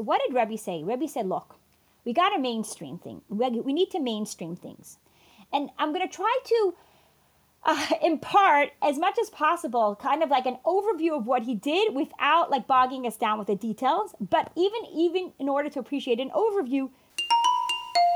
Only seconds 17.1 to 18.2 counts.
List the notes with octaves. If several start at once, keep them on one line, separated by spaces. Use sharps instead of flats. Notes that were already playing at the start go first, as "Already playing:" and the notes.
F7
A#5
B5
F7
F5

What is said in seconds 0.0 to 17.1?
what did Rebbe say? Rebbe said, look, we got to mainstream thing. We need to mainstream things. And I'm going to try to uh, impart as much as possible, kind of like an overview of what he did without like bogging us down with the details. But even even in order to appreciate an overview,